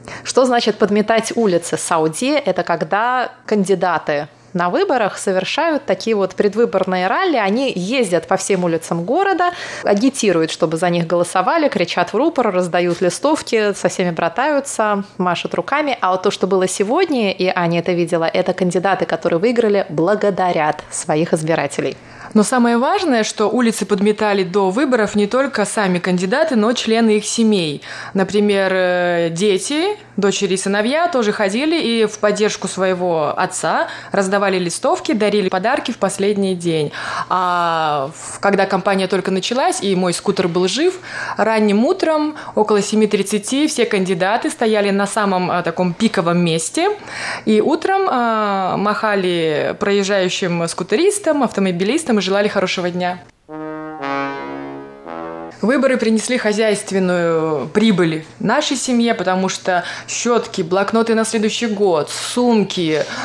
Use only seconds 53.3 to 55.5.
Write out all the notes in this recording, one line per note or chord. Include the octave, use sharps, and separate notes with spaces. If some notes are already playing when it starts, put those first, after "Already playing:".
D#3
C#3
C#2
E2